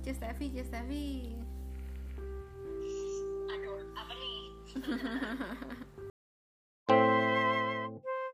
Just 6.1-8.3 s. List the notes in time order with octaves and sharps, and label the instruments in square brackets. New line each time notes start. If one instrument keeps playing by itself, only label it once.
[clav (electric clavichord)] A2 C4 [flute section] C5 E5 C6
[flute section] C5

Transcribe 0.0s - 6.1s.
Just Evi Just Evi Aduh, apa nih?